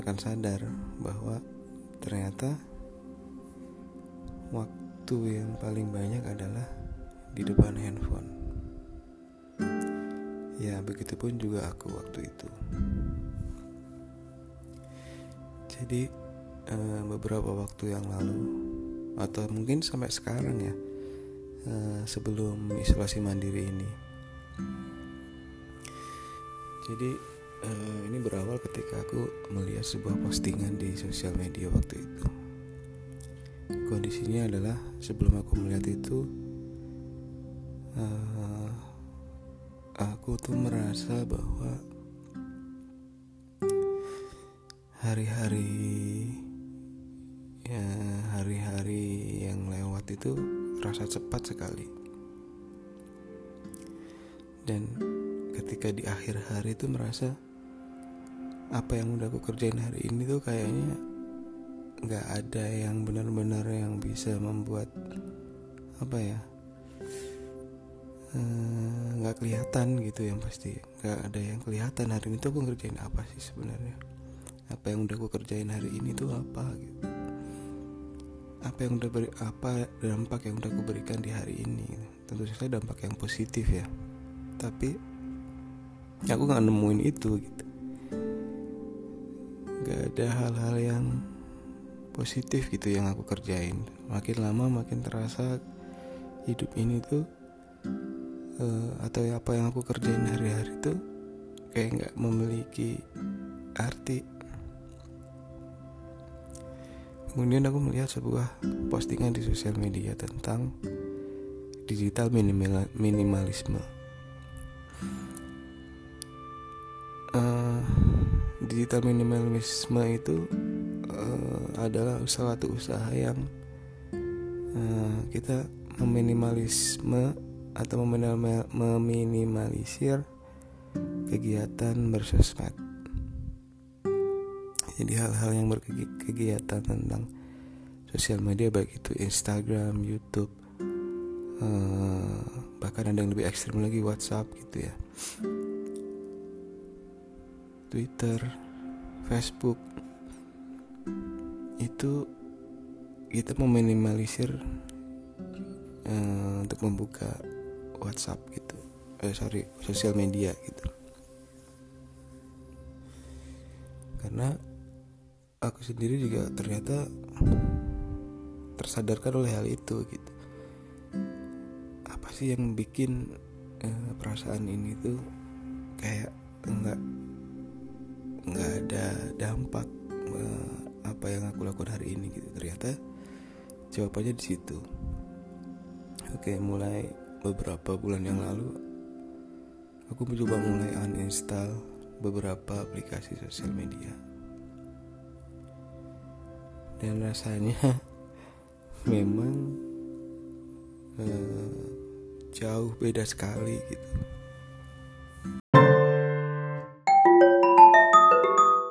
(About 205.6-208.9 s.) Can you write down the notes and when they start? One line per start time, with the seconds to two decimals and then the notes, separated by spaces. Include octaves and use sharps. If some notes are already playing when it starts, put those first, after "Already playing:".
205.74 D3 C5 C6 A6
207.07 G5
207.25 F4
207.41 C#5
207.63 B5
207.78 A5
207.94 E5
208.13 D#6
208.31 B4
208.44 G4
208.58 D#6